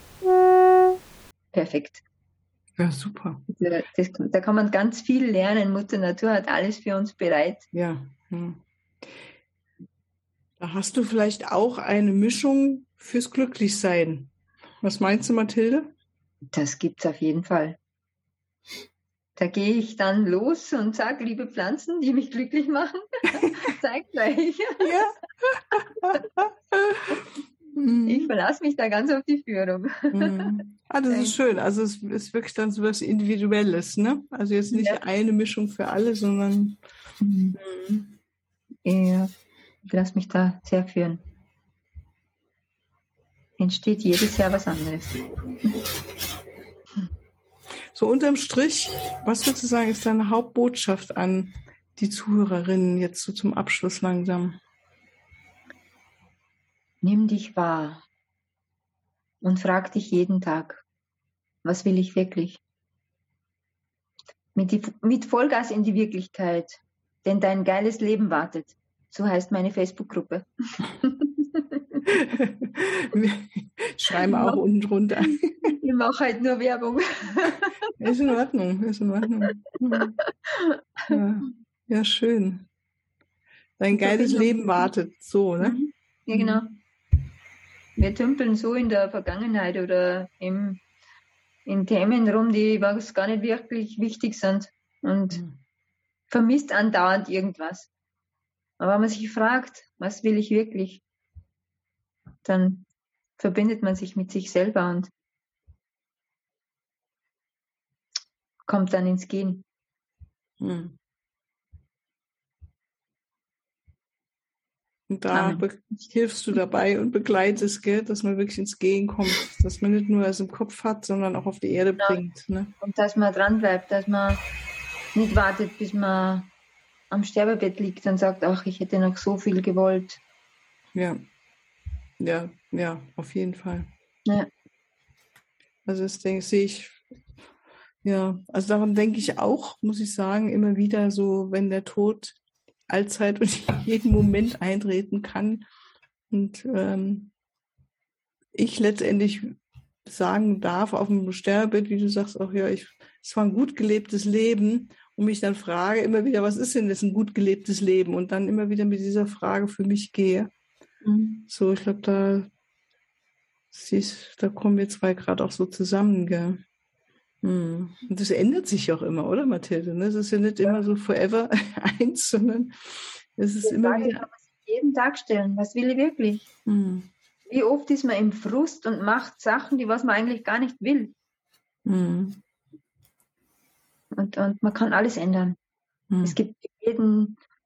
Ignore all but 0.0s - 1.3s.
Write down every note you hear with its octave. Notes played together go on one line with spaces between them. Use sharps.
F#4